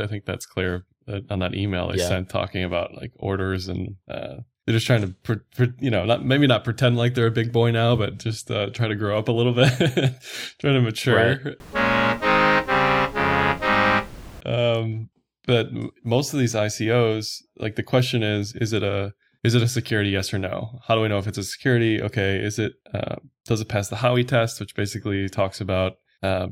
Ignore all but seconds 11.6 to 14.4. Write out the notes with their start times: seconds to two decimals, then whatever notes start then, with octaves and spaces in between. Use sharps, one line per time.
11.74 A#2 G#3 C#4
12.21 D#3 G#3 C4 D#4
12.67 C#3 G3 C4
13.14 F2 C#3 G#3
13.61 G#2 G3 C4 D#4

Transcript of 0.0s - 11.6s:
I think that's clear uh, on that email they Yeah. sent talking about like orders and uh, they're just trying to pre- pre- you know not maybe not pretend like they're a big boy now, but just uh, try to grow up a little bit, trying to mature.